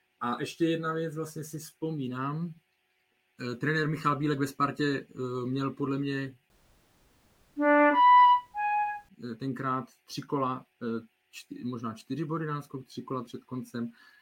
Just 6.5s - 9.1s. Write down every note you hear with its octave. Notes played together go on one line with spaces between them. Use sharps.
D4
B5
G#5